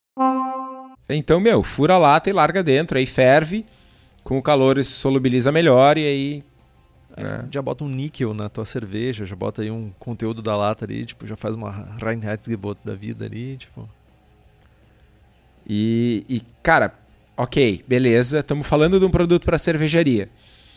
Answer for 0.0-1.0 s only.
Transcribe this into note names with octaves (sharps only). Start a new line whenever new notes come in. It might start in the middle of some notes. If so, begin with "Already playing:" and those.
C4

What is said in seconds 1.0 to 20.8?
Então, meu, fura a lata e larga dentro, aí ferve, com o calor isso solubiliza melhor e aí. É. Já bota um níquel na tua cerveja, já bota aí um conteúdo da lata ali, tipo, já faz uma Reinheitsgebot da vida ali, tipo. E, e cara, ok, beleza, estamos falando de um produto para cervejaria.